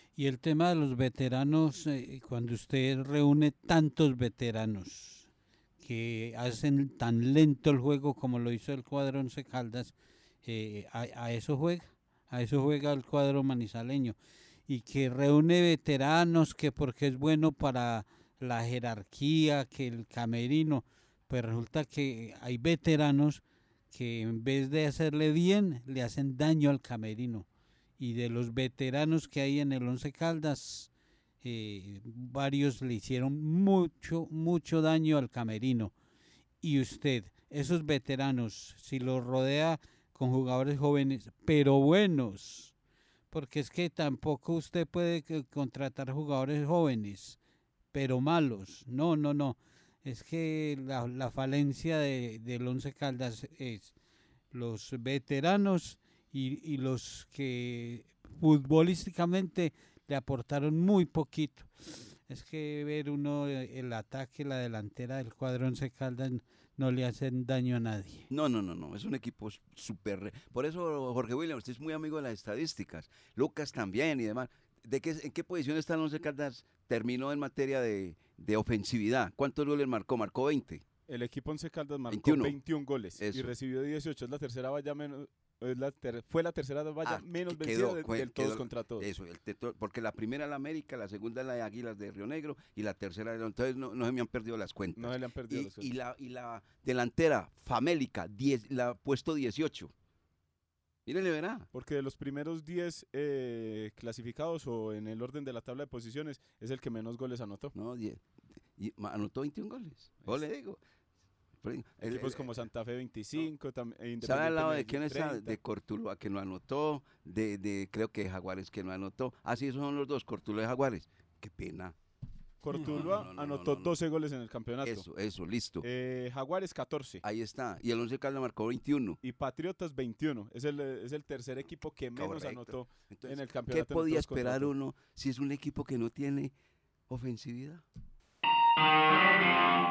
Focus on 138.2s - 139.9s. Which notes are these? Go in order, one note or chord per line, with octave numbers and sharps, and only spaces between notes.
A#5
D#3
F#3 G3
F2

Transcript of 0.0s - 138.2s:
Y el tema de los veteranos, eh, cuando usted reúne tantos veteranos que hacen tan lento el juego como lo hizo el cuadro Once Caldas, eh, a, a eso juega, a eso juega el cuadro manizaleño. Y que reúne veteranos que porque es bueno para la jerarquía, que el camerino, pues resulta que hay veteranos que en vez de hacerle bien, le hacen daño al camerino y de los veteranos que hay en el Once Caldas, eh, varios le hicieron mucho, mucho daño al camerino. Y usted, esos veteranos, si los rodea con jugadores jóvenes, pero buenos, porque es que tampoco usted puede contratar jugadores jóvenes, pero malos. No, no, no. Es que la, la falencia de, del Once Caldas es los veteranos y, y los que futbolísticamente le aportaron muy poquito. Es que ver uno eh, el ataque, la delantera del cuadro Once Caldas no le hacen daño a nadie. No, no, no, no, es un equipo súper... Por eso, Jorge William, usted es muy amigo de las estadísticas. Lucas también y demás. ¿De qué, ¿En qué posición está el Once Caldas? Terminó en materia de, de ofensividad. ¿Cuántos goles marcó? Marcó 20. El equipo Once Caldas marcó 21. 21, goles y recibió 18. Es la tercera valla menos, la ter- fue la tercera valla Ah, menos que vencida quedó- de- del todos quedó- contra todos. Eso, el teto- porque la primera es la América, la segunda es la de Águilas de Río Negro y la tercera es entonces no, no se me han perdido las cuentas. No se le han perdido y, los y la, y la delantera, Famélica, 10, la ha puesto 18. Mírele, verá. Porque de los primeros 10 eh, clasificados o en el orden de la tabla de posiciones es el que menos goles anotó. No, 10. Y anotó 21 goles. Yo le digo. Equipos el- como Santa Fe 25, tam- e ¿Sabe al lado de quién está? De Cortuluá que no anotó, de, de creo que Jaguares que no anotó. Ah, sí, esos son los dos, Cortuluá y Jaguares. Qué pena. 30. Cortuluá No, no, no, anotó no, no. 12 goles en el campeonato. Eso, eso, listo. Eh, Jaguares 14 Ahí está. Y el Once Caldas marcó 21. y Patriotas 21. Es el, es el tercer equipo que menos Correcto. anotó Entonces, en el ¿Qué campeonato. en podía esperar uno si es un equipo que no tiene ofensividad?